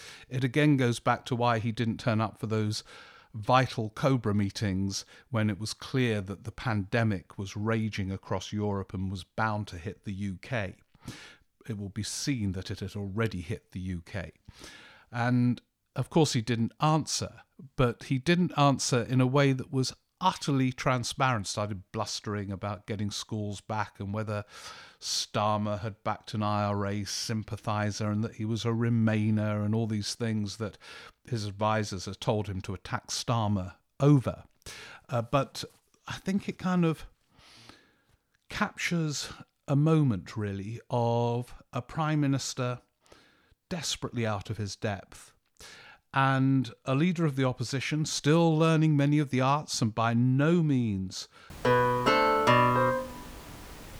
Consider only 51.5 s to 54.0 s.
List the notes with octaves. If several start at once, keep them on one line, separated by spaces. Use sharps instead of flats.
B2 B4
A3 D4 A4 C5
B2 D5
C5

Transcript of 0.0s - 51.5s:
It again goes back to why he didn't turn up for those vital Cobra meetings when it was clear that the pandemic was raging across Europe and was bound to hit the UK. It will be seen that it had already hit the UK. And of course, he didn't answer, but he didn't answer in a way that was utterly transparent, started blustering about getting schools back and whether Starmer had backed an IRA sympathiser and that he was a Remainer and all these things that his advisors had told him to attack Starmer over. Uh, but I think it kind of captures a moment, really, of a prime minister desperately out of his depth and a leader of the opposition, still learning many of the arts and by no means